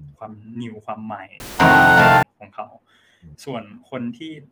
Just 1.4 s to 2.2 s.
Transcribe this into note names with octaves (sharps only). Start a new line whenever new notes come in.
F2 C3 D#3 A3 F#5 A#5
C3 D#3 A3 F5 A5